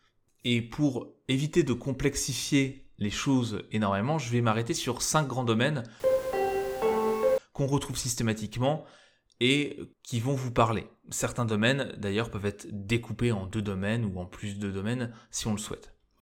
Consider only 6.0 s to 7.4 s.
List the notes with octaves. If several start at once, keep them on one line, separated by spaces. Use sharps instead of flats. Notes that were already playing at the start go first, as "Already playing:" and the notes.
C5
G4
A3
C5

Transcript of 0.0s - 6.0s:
Et pour éviter de complexifier les choses énormément, je vais m'arrêter sur 5 grands domaines